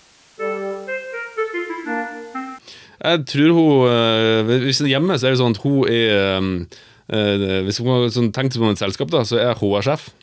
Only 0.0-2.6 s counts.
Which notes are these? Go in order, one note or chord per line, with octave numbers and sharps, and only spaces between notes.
G3 A4
C5
A#4
A4
F4
E4
A#3 D4
C4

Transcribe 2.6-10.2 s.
Jeg tror hun eh, Hvis hun er hjemme, så er det sånn at hun er eh, Hvis hun tenker på et selskap, da, så er hun sjef.